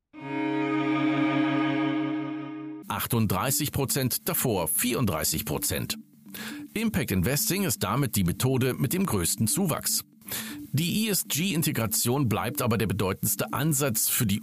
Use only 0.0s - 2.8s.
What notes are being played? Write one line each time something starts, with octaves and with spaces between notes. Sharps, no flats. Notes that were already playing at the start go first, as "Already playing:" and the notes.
C#3 D#4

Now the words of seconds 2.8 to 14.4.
38 Prozent, davor 34 Prozent. Impact Investing ist damit die Methode mit dem größten Zuwachs. Die ESG-Integration bleibt aber der bedeutendste Ansatz für die